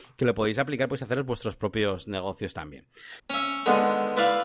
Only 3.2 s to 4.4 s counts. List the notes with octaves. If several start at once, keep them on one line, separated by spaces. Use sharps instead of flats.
C#4 E5
D3 D#3 G#3 B3
E4 B4 D5 E5 F5